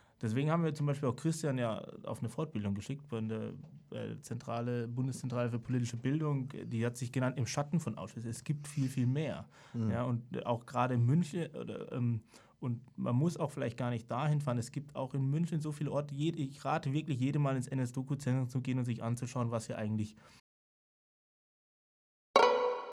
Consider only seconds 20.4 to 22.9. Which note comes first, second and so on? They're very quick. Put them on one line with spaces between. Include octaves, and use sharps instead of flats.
C#5 A#4 B4